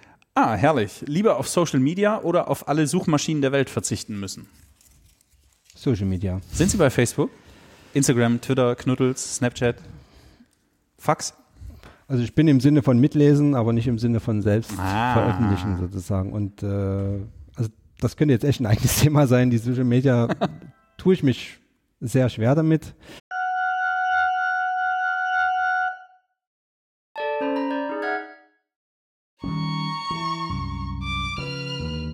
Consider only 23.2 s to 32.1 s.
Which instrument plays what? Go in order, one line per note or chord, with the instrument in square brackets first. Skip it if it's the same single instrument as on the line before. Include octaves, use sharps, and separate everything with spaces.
[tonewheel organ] F#5 F6 F#6
[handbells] A4 D5 A5
C#4 C5 B5
A#5 B5
D5 G6
D#4 G#4
E5 F#5 F6 F#6 G#6
[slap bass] D#3 G3 C#4 [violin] A#5 C#6
[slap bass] E3
C2 F#2
[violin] D6
[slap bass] C#3 F3 [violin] B4 F6
[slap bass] D#2 D3